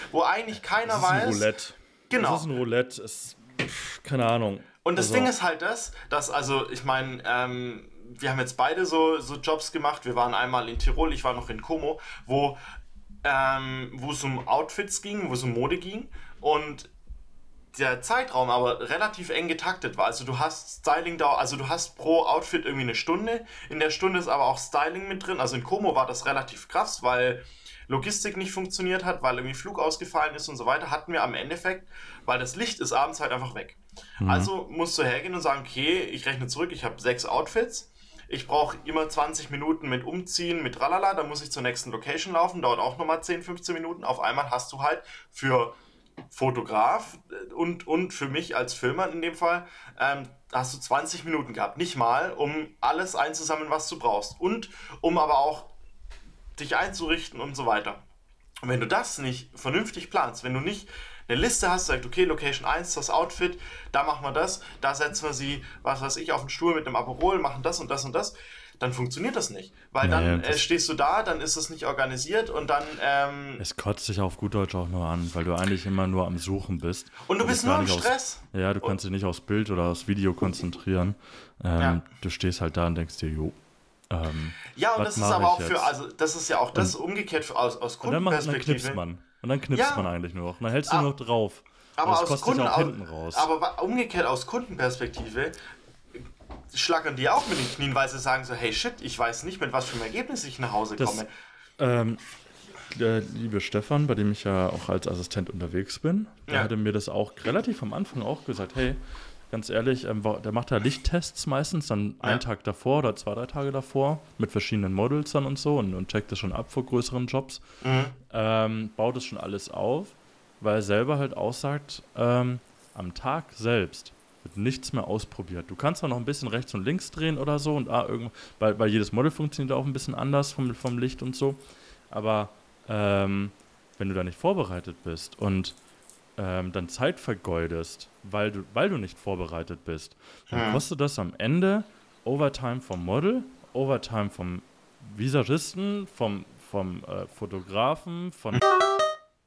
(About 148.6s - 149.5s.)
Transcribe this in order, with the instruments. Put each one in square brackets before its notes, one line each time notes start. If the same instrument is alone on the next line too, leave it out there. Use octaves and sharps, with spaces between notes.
[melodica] G4 [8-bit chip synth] D#5
[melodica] F#4
[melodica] G4 [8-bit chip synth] E5
[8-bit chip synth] D#5